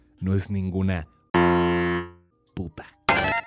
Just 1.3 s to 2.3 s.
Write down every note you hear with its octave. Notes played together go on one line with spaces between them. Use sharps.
F2 F4